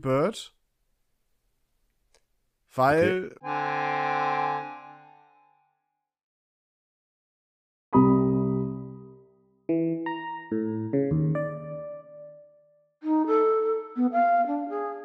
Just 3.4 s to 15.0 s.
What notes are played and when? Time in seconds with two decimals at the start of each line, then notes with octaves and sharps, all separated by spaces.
3.44 D3 C4 G#5
7.93 C2 C3 G3 A#5 B5 D#6
9.69 E3
10.06 A#5
10.52 A2
10.93 C#3
11.11 D#2
11.35 D5
13.03 D#4
13.27 A4
13.96 B3
14.12 F5
14.47 D4
14.69 G#4